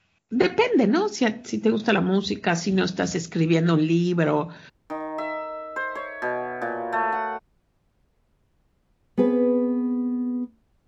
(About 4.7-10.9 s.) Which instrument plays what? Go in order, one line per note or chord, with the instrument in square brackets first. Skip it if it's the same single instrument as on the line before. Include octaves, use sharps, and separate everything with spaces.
[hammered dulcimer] D#3
E5
C5
C#5
B2
A#2
A3
F#5
[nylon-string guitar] B3 C4 G#4 B4